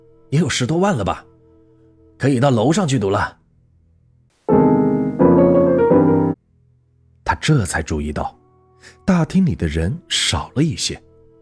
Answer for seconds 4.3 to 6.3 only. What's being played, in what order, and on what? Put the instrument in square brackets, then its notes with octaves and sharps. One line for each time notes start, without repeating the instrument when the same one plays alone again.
[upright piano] E2 C3 D#3 G#3 A4
F2 C#3 F3 A#3 C#4 B4
C#5
C#5
C5
A#4
G2 E3 G3 C4 B4
A#4